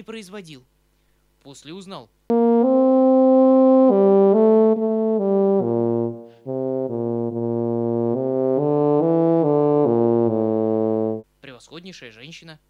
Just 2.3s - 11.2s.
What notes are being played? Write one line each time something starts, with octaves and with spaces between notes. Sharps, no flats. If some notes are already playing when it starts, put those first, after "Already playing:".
Already playing: A#3
C4
G3
A3
A3
G3
A#2
C3
A#2
A#2
C3
D3
E3
D3
A#2
A2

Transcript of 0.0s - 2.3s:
производил. После узнал,